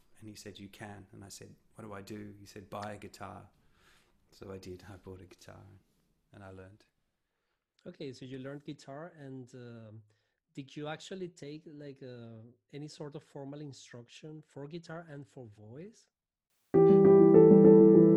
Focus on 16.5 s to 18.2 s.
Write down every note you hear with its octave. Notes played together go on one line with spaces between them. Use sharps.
E3 G4
G3
E4 G4
E3
E3 A4
G3
E4 A4
E3
E3